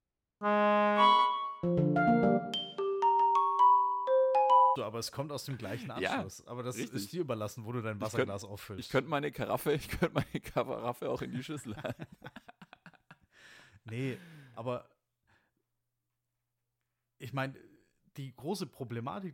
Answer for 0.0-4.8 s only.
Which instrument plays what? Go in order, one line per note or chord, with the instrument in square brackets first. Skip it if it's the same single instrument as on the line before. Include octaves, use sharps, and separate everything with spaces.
[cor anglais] G#3
[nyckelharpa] B5 C#6
[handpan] F3
D3
F5
A#3
G3
[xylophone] G7
G4
A#5
A#5
C#6
B5
C5
G#5
B5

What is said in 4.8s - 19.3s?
du, aber es kommt aus dem gleichen Ja, Anschluss. aber das richtig. ist dir überlassen, wo du dein könnt- Wasserglas auffüllst. Ich könnte meine Karaffe, ich könnte meine Karaffe auch in die Schüssel halten. Nee, aber ich meine, die große Problematik,